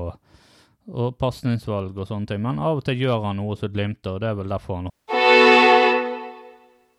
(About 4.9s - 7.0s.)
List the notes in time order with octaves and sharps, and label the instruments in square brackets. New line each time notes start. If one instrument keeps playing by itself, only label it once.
[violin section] B3 F#4 A4